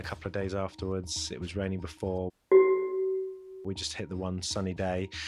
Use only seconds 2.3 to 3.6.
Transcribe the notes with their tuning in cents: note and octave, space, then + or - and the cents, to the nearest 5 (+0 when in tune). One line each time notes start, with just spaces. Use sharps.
F#4 +40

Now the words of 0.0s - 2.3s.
A couple of days afterwards, it was raining before.